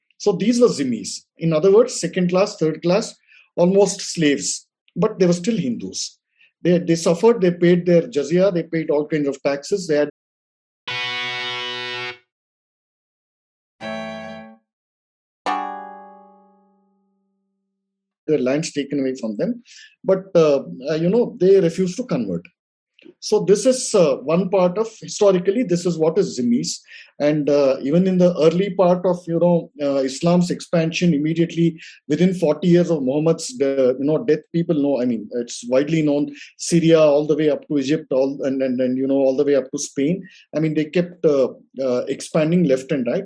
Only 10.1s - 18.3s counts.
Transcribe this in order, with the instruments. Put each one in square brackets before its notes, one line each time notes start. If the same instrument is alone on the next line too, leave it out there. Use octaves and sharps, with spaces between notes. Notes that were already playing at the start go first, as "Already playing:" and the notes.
[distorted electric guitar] F#4 B4
[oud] F#2 E3 E5 [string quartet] A3 [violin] C#5 G5
[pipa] G3 D4 F#4 G#4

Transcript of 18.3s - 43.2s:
their lands taken away from them. But, uh, uh, you know, they refused to convert. So this is uh, one part of historically this is what is Zimmis, and uh, even in the early part of you know uh, Islam's expansion, immediately within 40 years of Muhammad's you know death, people know. I mean, it's widely known Syria all the way up to Egypt, all and and, and you know all the way up to Spain. I mean, they kept uh, uh, expanding left and right.